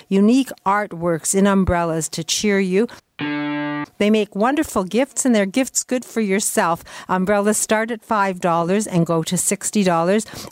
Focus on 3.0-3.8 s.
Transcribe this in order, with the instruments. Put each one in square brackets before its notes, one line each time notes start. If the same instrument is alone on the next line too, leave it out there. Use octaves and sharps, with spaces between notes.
[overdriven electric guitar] D3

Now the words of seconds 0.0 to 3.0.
Unique artworks in umbrellas to cheer you.